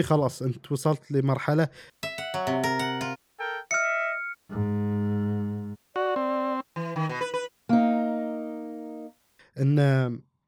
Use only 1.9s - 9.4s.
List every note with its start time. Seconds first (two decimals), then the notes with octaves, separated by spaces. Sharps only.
2.03 E5
2.18 F#5
2.34 F#3
2.47 C3
2.64 A#4
2.79 F#5
3.01 F4
3.39 A4 A#4 G5
3.71 D#5 E5 F6 C#7
4.50 G#2
5.96 F#4 D5
6.16 C4
6.76 E3
6.96 D#3
7.09 B2
7.21 B4
7.34 B4
7.69 A#3 D#4